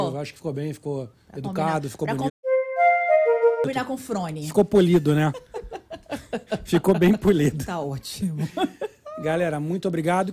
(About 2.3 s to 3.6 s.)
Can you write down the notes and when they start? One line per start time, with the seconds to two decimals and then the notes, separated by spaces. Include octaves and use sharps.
2.45 C5
2.77 F5
3.09 D#5
3.26 A#4
3.42 A#4